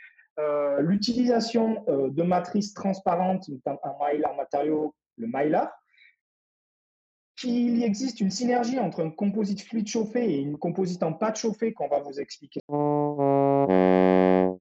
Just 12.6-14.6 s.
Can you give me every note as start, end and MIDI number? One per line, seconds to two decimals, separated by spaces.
12.71 13.12 50
13.18 13.63 49
13.67 14.49 42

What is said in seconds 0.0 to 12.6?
euh, l'utilisation euh, de matrices transparentes, un mylar matériau, le mylar, qu'il existe une synergie entre un composite fluide chauffé et une composite en pâte chauffée qu'on va vous expliquer